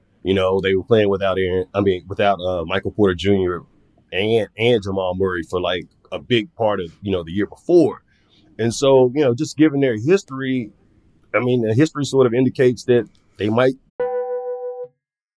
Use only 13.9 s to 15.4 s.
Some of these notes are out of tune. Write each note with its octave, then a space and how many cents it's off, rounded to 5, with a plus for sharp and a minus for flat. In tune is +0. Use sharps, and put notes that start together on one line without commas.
B4 +0 G5 -30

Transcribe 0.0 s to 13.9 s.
You know, they were playing without Aaron, I mean, without uh, Michael Porter Jr. and and Jamal Murray for like a big part of you know the year before. And so, you know, just given their history, I mean, the history sort of indicates that they might,